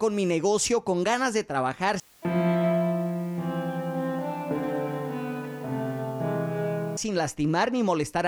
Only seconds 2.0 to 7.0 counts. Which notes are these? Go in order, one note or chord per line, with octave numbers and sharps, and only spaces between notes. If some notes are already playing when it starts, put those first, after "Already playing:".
F3 E4
E3 C4
C4
D4
D3 C4
B3
C3 A3
E3 G#3
G#3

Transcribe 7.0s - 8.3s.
sin lastimar ni molestar